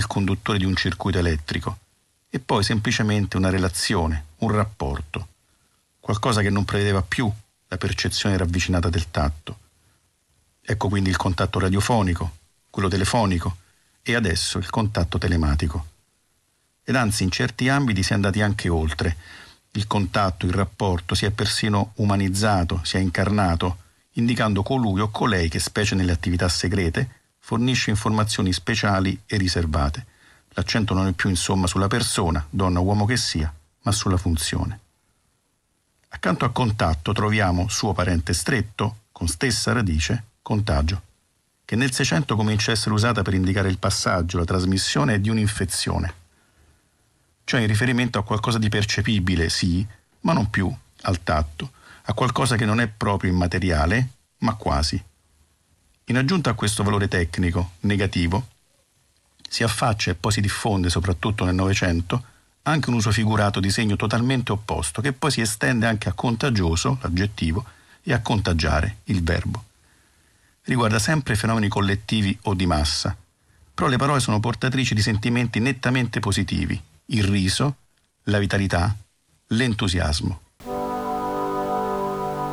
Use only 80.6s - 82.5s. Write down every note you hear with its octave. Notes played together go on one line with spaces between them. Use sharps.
D3 G3 B3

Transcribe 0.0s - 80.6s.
il conduttore di un circuito elettrico e poi semplicemente una relazione, un rapporto, qualcosa che non prevedeva più la percezione ravvicinata del tatto. Ecco quindi il contatto radiofonico, quello telefonico, e adesso il contatto telematico. Ed anzi in certi ambiti si è andati anche oltre. Il contatto, il rapporto si è persino umanizzato, si è incarnato, indicando colui o colei che, specie nelle attività segrete, fornisce informazioni speciali e riservate. L'accento non è più insomma sulla persona, donna o uomo che sia, ma sulla funzione. Accanto a contatto troviamo suo parente stretto, con stessa radice, contagio che nel Seicento comincia a essere usata per indicare il passaggio, la trasmissione di un'infezione. Cioè in riferimento a qualcosa di percepibile, sì, ma non più al tatto, a qualcosa che non è proprio immateriale, ma quasi. In aggiunta a questo valore tecnico, negativo, si affaccia e poi si diffonde, soprattutto nel Novecento, anche un uso figurato di segno totalmente opposto, che poi si estende anche a contagioso, l'aggettivo, e a contagiare, il verbo riguarda sempre fenomeni collettivi o di massa, però le parole sono portatrici di sentimenti nettamente positivi, il riso, la vitalità, l'entusiasmo.